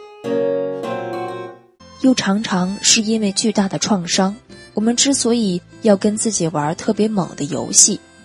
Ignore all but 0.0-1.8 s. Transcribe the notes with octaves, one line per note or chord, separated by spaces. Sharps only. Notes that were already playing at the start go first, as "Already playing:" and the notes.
Already playing: G#4
C#3 F#3 A#3 C#4
A#2 F#3 C4 F4
F#4
F#4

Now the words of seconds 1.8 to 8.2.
又常常是因为巨大的创伤。我们之所以要跟自己玩特别猛的游戏，